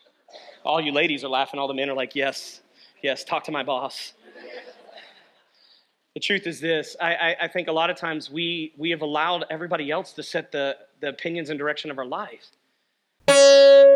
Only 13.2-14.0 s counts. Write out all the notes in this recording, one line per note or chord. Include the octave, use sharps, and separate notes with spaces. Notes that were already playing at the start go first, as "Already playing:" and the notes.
C#4